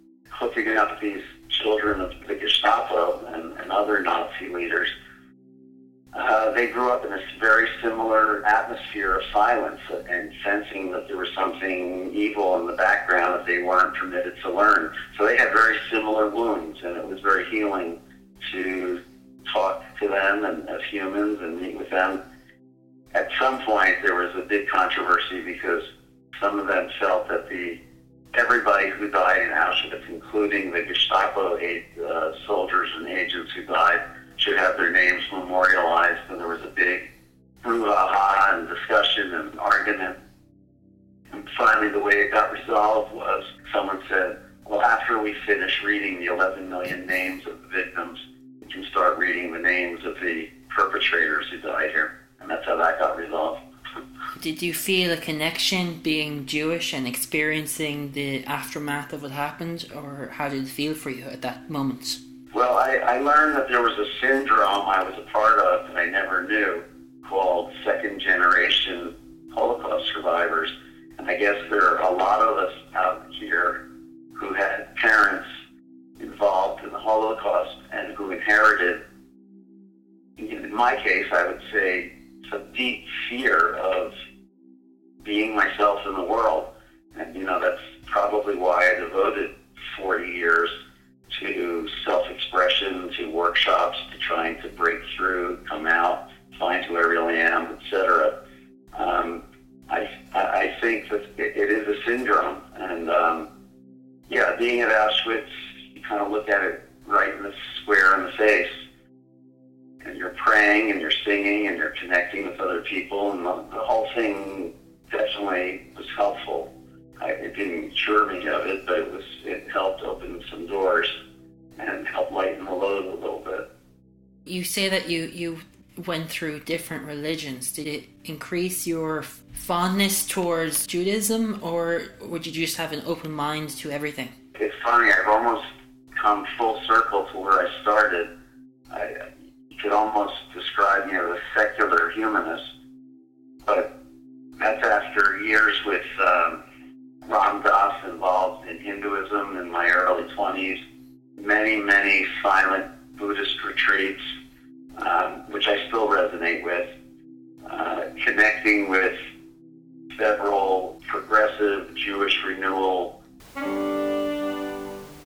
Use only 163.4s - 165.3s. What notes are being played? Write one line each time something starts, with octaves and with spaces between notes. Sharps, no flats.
C#4
D3 G3 B3 D4
D3 G3 B3